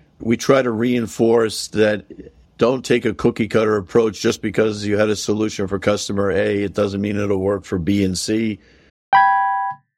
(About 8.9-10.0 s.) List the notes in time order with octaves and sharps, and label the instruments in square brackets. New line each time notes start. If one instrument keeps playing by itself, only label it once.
[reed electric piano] G5 B5 G#6